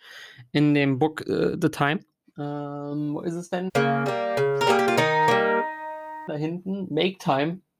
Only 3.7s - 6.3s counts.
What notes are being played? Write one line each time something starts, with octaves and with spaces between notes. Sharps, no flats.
C#3 A#3
G3 A#3
C#3
A#4
G3 A#3 G#4
G4
F4
D#3 D#4
G3 A#3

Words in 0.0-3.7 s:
In dem Book, äh, „The Time“, ähm wo ist es denn?